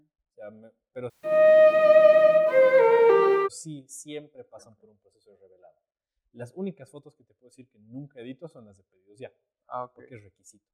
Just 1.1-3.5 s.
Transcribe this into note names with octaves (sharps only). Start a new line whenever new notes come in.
D#5
C5
A#4
G4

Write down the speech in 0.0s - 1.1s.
O sea, me- pero